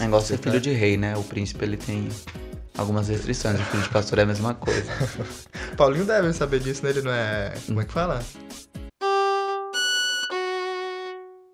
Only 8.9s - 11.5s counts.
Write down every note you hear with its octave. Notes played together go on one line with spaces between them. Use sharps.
G4
F#6
F#4